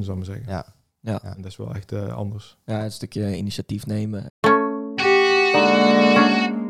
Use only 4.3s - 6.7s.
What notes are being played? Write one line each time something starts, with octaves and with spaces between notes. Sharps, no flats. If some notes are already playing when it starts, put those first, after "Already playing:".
A3 C#4
F#4 G4
D3 G#3 A#3 D#4
C#4 D4